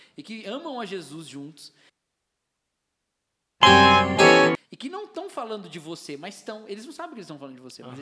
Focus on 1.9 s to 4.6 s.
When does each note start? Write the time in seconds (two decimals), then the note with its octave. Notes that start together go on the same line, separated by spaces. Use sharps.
3.63 F#2 C3 G3 C4 G4 C#5 G#5 C6
4.19 E3 B3 C#4 D#4 G4 A4 C#5 G#5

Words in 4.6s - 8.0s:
e que não estão falando de você, mas estão. Eles não sabem que eles estão falando de você, mas uhum.